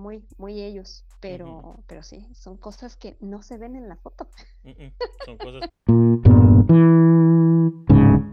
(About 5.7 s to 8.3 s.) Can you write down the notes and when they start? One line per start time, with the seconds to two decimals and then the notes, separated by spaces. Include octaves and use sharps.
5.89 A#2
6.25 E1 G2 A#2 B3
6.69 E3
7.89 D1 G#2 C#3